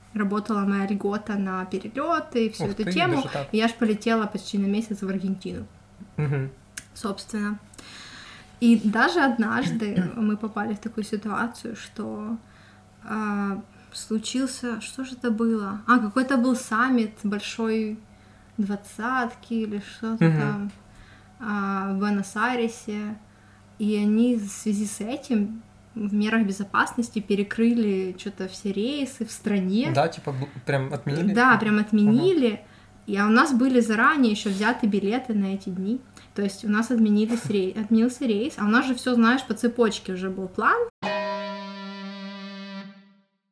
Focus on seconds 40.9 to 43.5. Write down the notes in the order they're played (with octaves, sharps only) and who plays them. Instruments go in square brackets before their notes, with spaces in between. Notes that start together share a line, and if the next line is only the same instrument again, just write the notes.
[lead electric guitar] G3 [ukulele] D#5 G#5 B5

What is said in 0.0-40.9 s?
работала моя льгота на перелеты и всю Ух эту ты, тему. И я ж полетела почти на месяц в Аргентину, Мгм. собственно. И даже однажды мы попали в такую ситуацию, что а, случился, что же это было? А, какой-то был саммит большой двадцатки или что-то Мгм. там а, в Буэнос-Айресе, и они в связи с этим в мерах безопасности перекрыли что-то все рейсы в стране. Да, типа, прям отменили? Да, прям отменили. И а у нас были заранее еще взяты билеты на эти дни. То есть у нас отменились рей... отменился рейс, а у нас же все, знаешь, по цепочке уже был план.